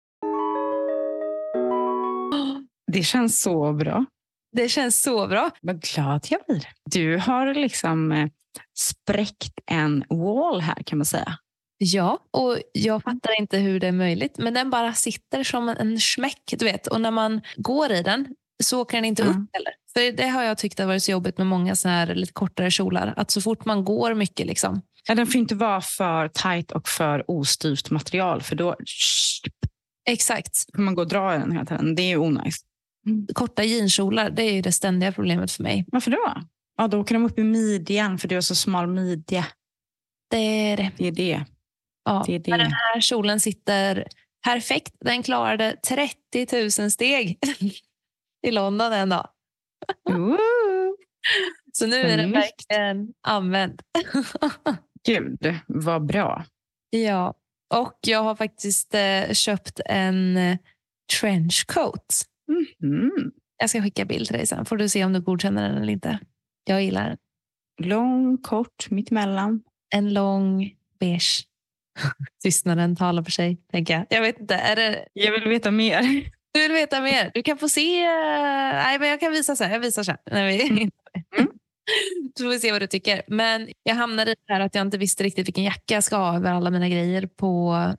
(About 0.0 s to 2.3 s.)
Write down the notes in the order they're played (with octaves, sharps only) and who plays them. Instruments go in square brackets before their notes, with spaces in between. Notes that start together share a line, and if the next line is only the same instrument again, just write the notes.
[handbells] D#4 G#4 A5
C#6
B5
C#5
C#5
D#5
D#5
B3 F#4 A4 D#5
B5
C#6
C#6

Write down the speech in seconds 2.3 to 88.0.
Det känns så bra. Det känns så bra. Vad glad jag blir. Du har liksom eh, spräckt en wall här kan man säga. Ja, och jag fattar inte hur det är möjligt. Men den bara sitter som en smäck. Du vet. Och när man går i den så kan den inte Ja. upp heller. För Det har jag tyckt har varit så jobbigt med många såna här lite kortare kjolar. Att så fort man går mycket, liksom, Ja, den får inte vara för tight och för ostyvt material för då exakt. får man gå och dra i den hela tiden. Det är ju onajs. Korta jeanskjolar, det är ju det ständiga problemet för mig. Varför då? Ja, då åker de upp i midjan för du har så smal midja. Det är det. Det är det. Ja. det, är Men den det. här kjolen sitter perfekt. Den klarade 30 000 steg i London en dag. Så nu är den verkligen använd. Gud, vad bra. ja, och jag har faktiskt eh, köpt en eh, trenchcoat. Mhm. Jag ska skicka bild till dig sen. Får du se om du godkänner den eller inte. Jag gillar den. Lång, kort, mittemellan. En lång beige. Tystnaden talar för sig, tänker jag. Jag vet inte. Är det... Jag vill veta mer. Du vill veta mer? Du kan få se. Nej, men jag kan visa sen. Jag visar sen. När vi... Mm. Så får vi se vad du tycker. Men jag hamnade i det här att jag inte visste riktigt vilken jacka jag ska ha över alla mina grejer på